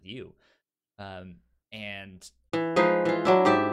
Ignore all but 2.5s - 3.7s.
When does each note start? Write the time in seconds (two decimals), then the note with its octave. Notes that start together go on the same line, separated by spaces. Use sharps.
2.53 E3
2.76 F3 G#3 D#4 B4
3.05 E3 F4
3.25 F#3 D4 E4
3.45 G#2 G4 D5 E5